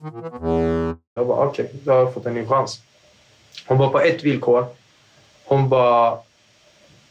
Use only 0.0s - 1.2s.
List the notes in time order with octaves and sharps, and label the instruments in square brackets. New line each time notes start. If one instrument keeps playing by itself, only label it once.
[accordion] D#3
A#2
E3
B2
E2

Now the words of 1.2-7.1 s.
Jag bara, okej, då har jag fått en ny chans. Hon bara, på ett villkor. Hon bara,